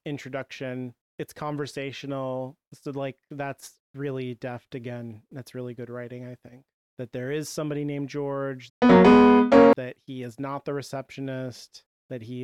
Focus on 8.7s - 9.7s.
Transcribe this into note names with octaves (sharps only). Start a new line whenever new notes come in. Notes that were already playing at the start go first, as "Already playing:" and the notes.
B3
F#3 A#3
G#3 B3
A#3 C#4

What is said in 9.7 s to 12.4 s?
that he is not the receptionist, that he